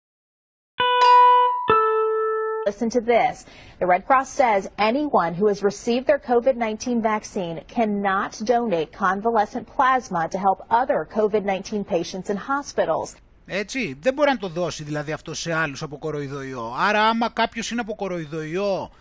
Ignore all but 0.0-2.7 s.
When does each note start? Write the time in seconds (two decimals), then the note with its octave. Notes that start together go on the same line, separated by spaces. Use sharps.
0.80 B4
1.01 A#5 B5
1.70 A4 E6